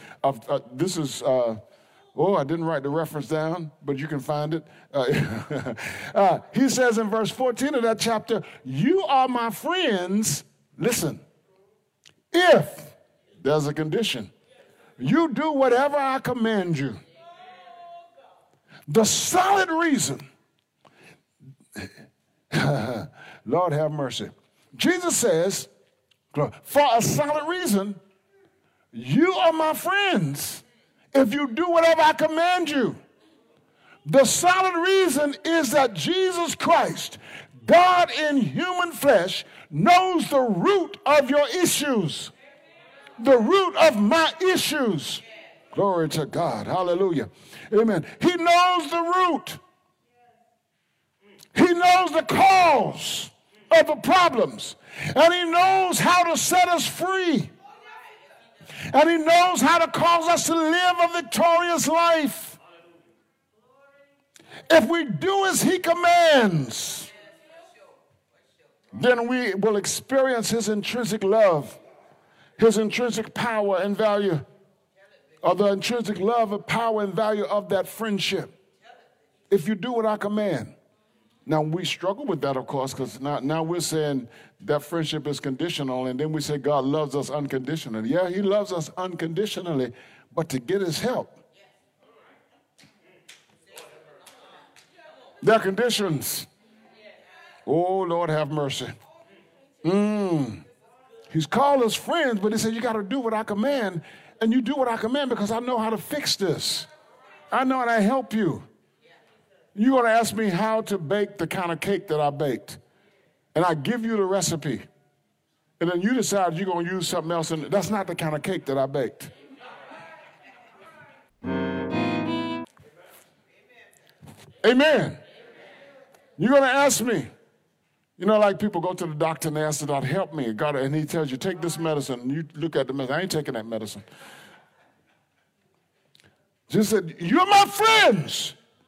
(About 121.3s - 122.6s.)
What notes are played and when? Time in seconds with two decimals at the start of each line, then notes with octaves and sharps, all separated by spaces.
121.43 F#2 C3 D#3
121.90 A2 E3 B3 D#4 F4
122.24 B3 E4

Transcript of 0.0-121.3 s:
Of, uh, this is uh, Oh, I didn't write the reference down, but you can find it. Uh, uh, he says in verse 14 of that chapter, You are my friends. Listen, if there's a condition, you do whatever I command you. The solid reason, Lord have mercy. Jesus says, For a solid reason, you are my friends if you do whatever I command you. The solid reason is that Jesus Christ, God in human flesh, knows the root of your issues. the root of my issues. Glory to God. Hallelujah. Amen. He knows the root. He knows the cause of the problems. And he knows how to set us free. And he knows how to cause us to live a victorious life. If we do as he commands, then we will experience his intrinsic love, his intrinsic power and value, or the intrinsic love and power and value of that friendship. If you do what I command. Now we struggle with that, of course, because now, now we're saying that friendship is conditional, and then we say God loves us unconditionally. Yeah, He loves us unconditionally, but to get His help. There are conditions. Oh, Lord, have mercy. Mm. He's called us friends, but He said, You got to do what I command, and you do what I command because I know how to fix this. I know how to help you. You're going to ask me how to bake the kind of cake that I baked. And I give you the recipe. And then you decide you're going to use something else. And that's not the kind of cake that I baked.